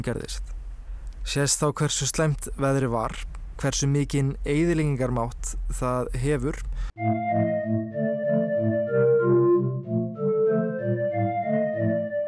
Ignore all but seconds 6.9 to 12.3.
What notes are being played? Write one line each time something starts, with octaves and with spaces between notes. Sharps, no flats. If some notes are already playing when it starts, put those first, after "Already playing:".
A2 A3 F5
A2 F3 A3 D#5
A2 A3
D3 A3 D5
D3 F3 A3 D5
A2 A3
C3 G3 A#4
C3 G3 F4
C3 G3
A#2 F3 A3
D3 G3 A4
D3 F3 A3 C5
A#2 G3 D5
A2 G3 F5
D3 A3 D#5
A2 F3 A3 D5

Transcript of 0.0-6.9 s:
gerðist. Sést þá hversu slemt veðri var, hversu mikinn eigðilingarmátt það hefur